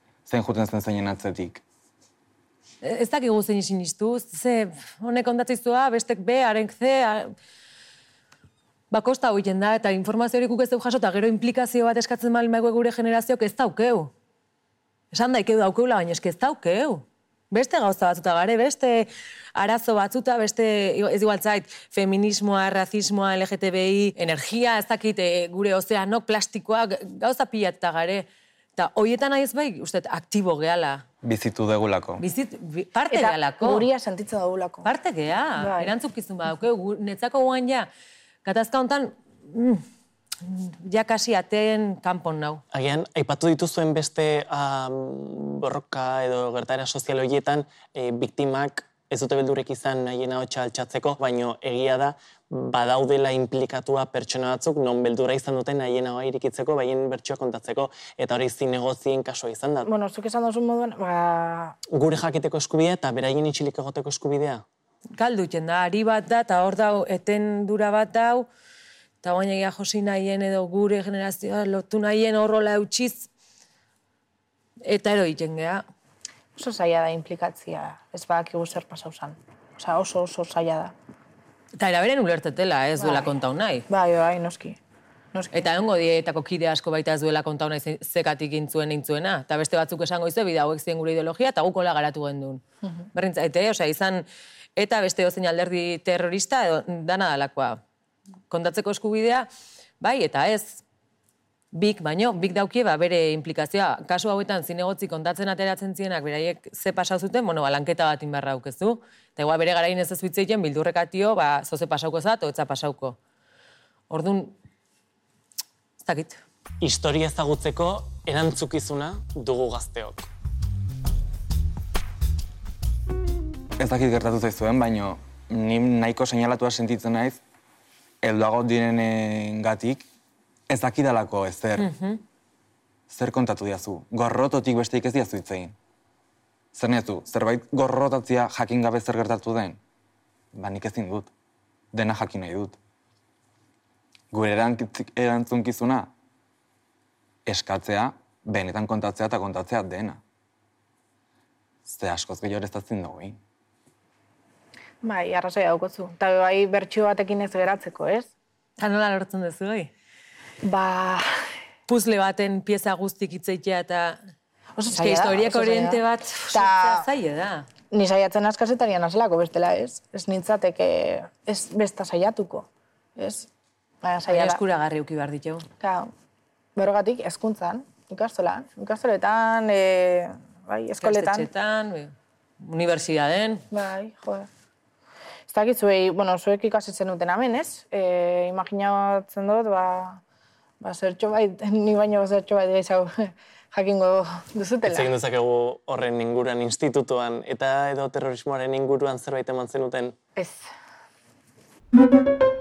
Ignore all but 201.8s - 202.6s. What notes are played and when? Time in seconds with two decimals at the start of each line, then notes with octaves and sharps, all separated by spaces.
201.93 B3
201.97 C4 B4
202.12 C4 C#5
202.26 C#5
202.41 C5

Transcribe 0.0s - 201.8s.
zein juten zen zeinen atzetik. Ez dakigu zein sinistu, ze honek ondatzizua, bestek B, haren C, bakosta hoiten da, eta informazio hori guk ez jaso, eta gero implikazio bat eskatzen bali maigu gure generazioak ez daukeu. Esan daikeu daukeula, baina eske ez daukeu. Beste gauza batzuta gare, beste arazo batzuta, beste, ez igual zait, feminismoa, razismoa, LGTBI, energia, ez dakit, e, gure ozeanok, plastikoa, gauza pilatuta gare. Eta hoietan nahiz bai, uste, aktibo gehala. Bizitu degulako. Bizit, bi- parte Eta gehalako. guria sentitzen dugulako. Parte gea, Bai. erantzukizun badauke, netzako guan ja, katazka hontan, mm, ja kasi ateen kanpon nau. Agian, aipatu dituzuen beste um, borroka edo gertaera sozial horietan, e, biktimak ez dute beldurek izan nahiena hotxa altxatzeko, baino egia da, badaudela implikatua pertsona batzuk, non beldurra izan duten nahiena hoa irikitzeko, baien bertsioa kontatzeko, eta hori zinegozien kasua izan da. Bueno, zuk esan duzu moduan, ba, Gure jakiteko eskubidea eta beraien itxilik egoteko eskubidea. Galduten da, ari bat da, eta hor dau, eten dura bat dau, eta guain egia josi nahien edo gure generazioa lotu nahien horrola eutxiz, eta ero egiten gea. Oso zaila da implikatzia, ez badakigu zer pasau zan. Osa, oso oso zaila da. Eta eraberen ulertetela, ez duela Bai. kontau nahi. Bai, bai, noski. Noski. Eta ongo dietako kide asko baita ez duela kontau nahi ze- zekatik intzuen intzuena. Eta beste batzuk esango izu, bida hauek ziren gure ideologia, eta guk hola garatu gendun. Berrintzaite, osea, izan, eta beste dozein alderdi terrorista, edo, dana dalakoa. Kontatzeko eskubidea, bai, eta ez, bik, baino, bik daukie, ba, bere implikazioa. Kasu hauetan, zinegotzi kontatzen ateratzen zienak, beraiek ze pasau zuten, bueno, ba, lanketa bat inbarra aukezu. Eta igual bere garain ez ez bitzeiten, bildurrekatio, ba, zoze pasauko zat, etza pasauko. Orduan, ez dakit. Historia ezagutzeko erantzukizuna dugu gazteok. ez dakit gertatu zaizuen, baino ni nahiko seinalatua sentitzen naiz, helduago direnen gatik, ez dakidalako ezer. Zer kontatu diazu? Gorrototik besteik ez diazu hitzein. Zer nezu, zerbait gorrotatzia jakin gabe zer gertatu den? Ba nik ezin dut. Dena jakin nahi dut. Gure erantzunkizuna eskatzea, benetan kontatzea eta kontatzea dena. Ze askoz gehiago ez da zin dugu, Bai, arrazoi daukotzu. Eta bai bertxio batekin ez geratzeko, ez? Ta nola lortzen duzu, oi? Ba, Puzle baten pieza guztik hitzeitea eta... Oso zaila historiak oriente bat Ta- zaila da. ni saiatzen askazetarian azelako bestela, ez? Ez nintzateke, ez besta saiatuko, ez? Baina saia da. eskuragarri uki behar ditugu. Claro. Berrogatik, hezkuntzan, ikastolan, ikastoletan, e, bai, eskoletan. Ikastetxetan, be, unibertsitateen. Bai, jo. Ez dakit zuei, bueno, zuek ikasitzen duten hemen, ez? E, imaginatzen dut, ba, ba zertxo bait, ni baino zertxo bait gehiago jakingo duzutela. Hitz egin dezakegu horren inguruan institutuan eta edo terrorismoaren inguruan zerbait eman zenuten Ez.